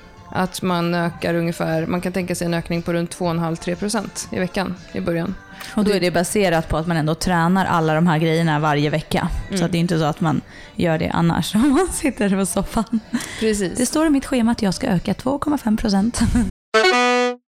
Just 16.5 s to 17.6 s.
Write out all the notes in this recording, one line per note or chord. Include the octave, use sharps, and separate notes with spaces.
A3
F#4
B3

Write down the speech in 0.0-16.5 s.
att man ökar ungefär, man kan tänka sig en ökning på runt 2,5-3% i veckan i början. Och då är det baserat på att man ändå tränar alla de här grejerna varje vecka. Mm. Så att det är inte så att man gör det annars om man sitter på soffan. Precis. Det står i mitt schema att jag ska öka 2,5 procent.